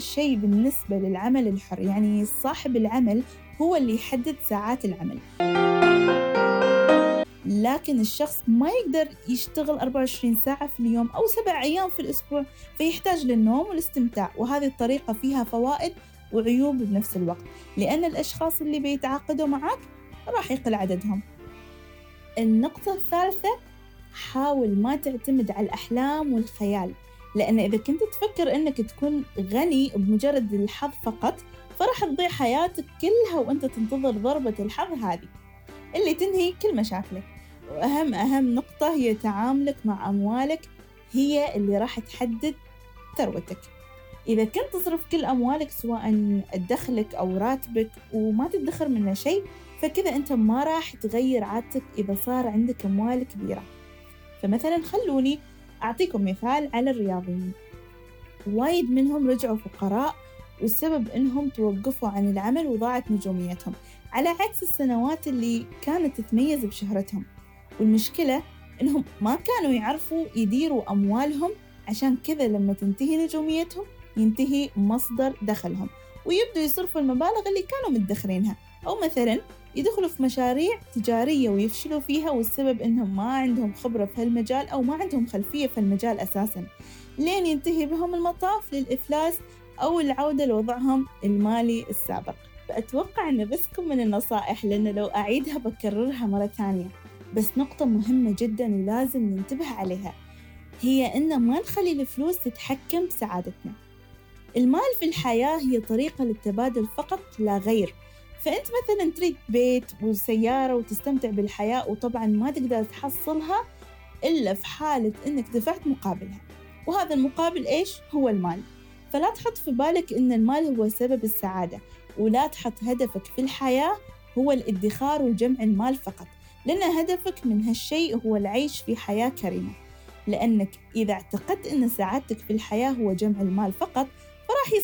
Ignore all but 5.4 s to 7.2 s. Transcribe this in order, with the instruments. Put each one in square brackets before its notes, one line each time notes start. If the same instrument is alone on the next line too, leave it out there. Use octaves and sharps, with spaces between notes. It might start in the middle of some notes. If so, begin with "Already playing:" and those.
Already playing: [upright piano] F3 F4 F5
F3 G4 G5
A#2 F4 F5
C4 C5
G3 A#4
C4 C5
A#3 D#4 D#5